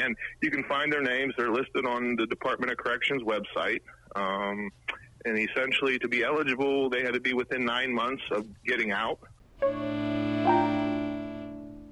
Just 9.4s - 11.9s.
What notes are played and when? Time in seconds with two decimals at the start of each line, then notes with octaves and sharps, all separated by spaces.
9.62 A2 D4 E4 C#5
10.45 F4 G5 A#5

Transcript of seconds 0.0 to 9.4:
And you can find their names; they're listed on the Department of Corrections website. Um, and essentially, to be eligible, they had to be within nine months of getting out